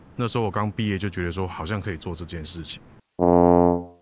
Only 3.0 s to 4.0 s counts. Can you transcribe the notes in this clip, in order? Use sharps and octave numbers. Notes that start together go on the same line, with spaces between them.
F2